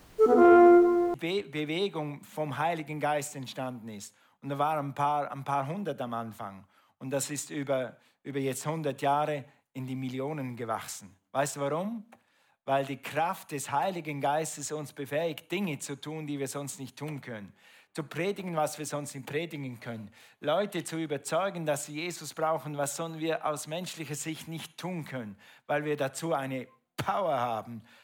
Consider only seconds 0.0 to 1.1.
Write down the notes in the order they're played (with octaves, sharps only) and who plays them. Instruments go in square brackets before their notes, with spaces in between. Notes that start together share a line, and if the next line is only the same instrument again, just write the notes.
[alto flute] A4
B3
F4